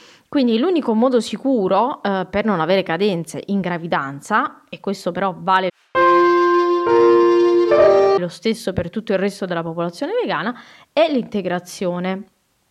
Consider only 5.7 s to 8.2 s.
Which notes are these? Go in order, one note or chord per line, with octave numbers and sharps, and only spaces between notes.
F4 C5
F4 A#4
A4 D5
G4 A4 D#5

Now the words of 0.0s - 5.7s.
Quindi l'unico modo sicuro eh, per non avere cadenze in gravidanza, e questo però vale